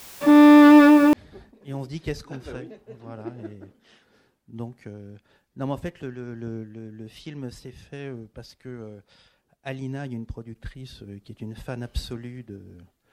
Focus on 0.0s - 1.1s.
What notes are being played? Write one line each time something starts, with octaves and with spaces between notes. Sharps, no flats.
D4